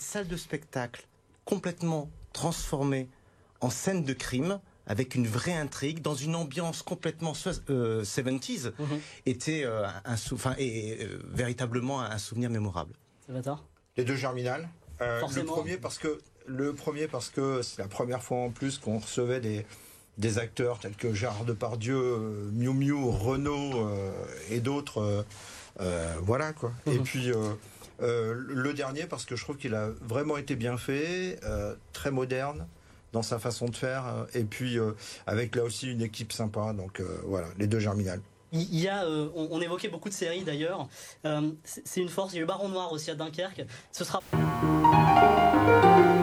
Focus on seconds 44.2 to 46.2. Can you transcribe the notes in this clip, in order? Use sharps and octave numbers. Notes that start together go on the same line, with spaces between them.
D#2
D#3
A#5
D#2 G#5
G5
F5
G#3 G5
F5
G#2
A#4
F3 G4
F4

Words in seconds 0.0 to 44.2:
salle de spectacle complètement transformée en scène de crime avec une vraie intrigue, dans une ambiance complètement 70s, euh, mhm. était euh, un, enfin, et, euh, véritablement un souvenir mémorable. Les deux germinales. le premier parce que le premier parce que c'est la première fois en plus qu'on recevait des des acteurs tels que Gérard Depardieu, Miu Miu, Renault et d'autres. voilà quoi. Et mhm. puis le dernier parce que je trouve qu'il a vraiment été bien fait, très moderne dans sa façon de faire. Euh, et puis euh, avec là aussi une équipe sympa. Donc euh, voilà, les deux germinales. Il y a, on, évoquait beaucoup de séries d'ailleurs. c'est une force. Il y a le Baron Noir aussi à Dunkerque. Ce sera